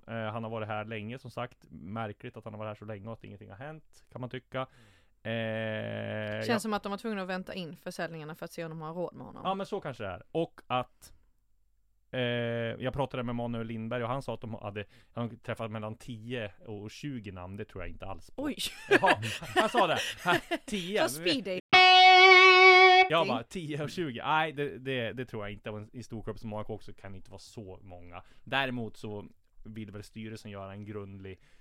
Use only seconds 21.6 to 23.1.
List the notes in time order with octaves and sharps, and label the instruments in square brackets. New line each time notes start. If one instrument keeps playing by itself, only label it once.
[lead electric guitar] F#4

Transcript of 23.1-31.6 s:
Jag bara 10 och 20. Nej, det, det, det tror jag inte. Och I storklubb som AIK också kan inte vara så många. Däremot så vill väl styrelsen göra en grundlig